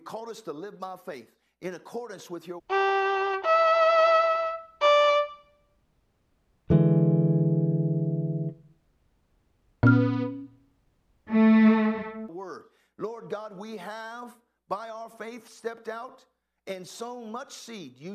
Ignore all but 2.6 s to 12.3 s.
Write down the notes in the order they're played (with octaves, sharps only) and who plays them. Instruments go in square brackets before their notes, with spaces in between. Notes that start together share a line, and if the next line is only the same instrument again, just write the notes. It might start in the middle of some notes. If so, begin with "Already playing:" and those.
[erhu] G4
E5
D5
[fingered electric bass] D3 E3 G#3
[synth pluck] A#2 [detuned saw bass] B3 [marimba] C#4 F6
[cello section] A3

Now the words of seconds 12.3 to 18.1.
word. Lord God, we have, by our faith, stepped out and sown much seed. You